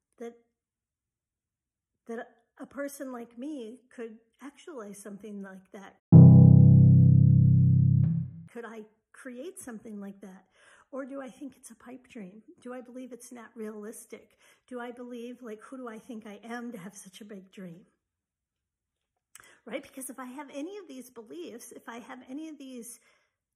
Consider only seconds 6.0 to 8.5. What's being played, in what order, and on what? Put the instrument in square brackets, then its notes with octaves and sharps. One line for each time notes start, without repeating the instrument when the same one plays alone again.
[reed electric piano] G2 C3 E3